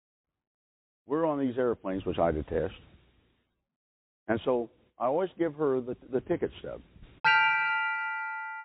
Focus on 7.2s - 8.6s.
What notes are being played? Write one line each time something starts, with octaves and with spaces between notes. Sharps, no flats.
A5 F6 G6 B6 D7 F7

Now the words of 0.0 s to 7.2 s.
We're on these airplanes, which I detest. And so I always give her the, the ticket stub.